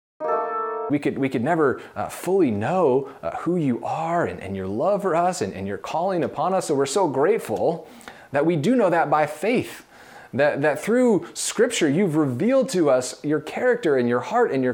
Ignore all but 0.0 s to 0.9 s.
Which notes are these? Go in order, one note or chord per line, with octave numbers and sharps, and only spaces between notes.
A3 A#3 D#4 A4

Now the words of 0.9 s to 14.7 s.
We could, we could never uh, fully know uh, who you are and, and your love for us and, and your calling upon us. So we're so grateful that we do know that by faith. That, that through Scripture, you've revealed to us your character and your heart and your